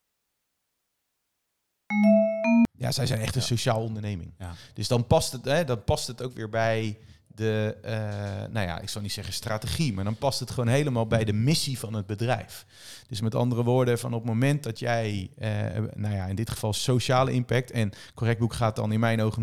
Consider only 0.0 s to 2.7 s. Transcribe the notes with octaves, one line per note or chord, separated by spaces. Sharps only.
G#3
E5
A#3